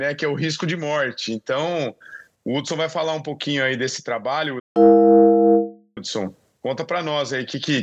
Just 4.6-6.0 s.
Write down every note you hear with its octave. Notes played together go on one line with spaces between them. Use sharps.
G#3 E4 A#4 F5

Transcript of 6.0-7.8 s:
Hudson. Conta para nós aí o que, que,